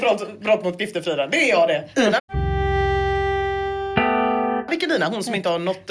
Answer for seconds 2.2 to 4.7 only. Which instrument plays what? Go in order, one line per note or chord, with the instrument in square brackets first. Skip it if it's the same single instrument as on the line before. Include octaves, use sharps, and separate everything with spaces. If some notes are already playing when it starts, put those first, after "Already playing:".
[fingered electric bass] C2 F2 D#3 [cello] G4
[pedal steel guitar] A3 B3 G4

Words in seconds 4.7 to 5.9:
vilken Ina? Hon som inte har något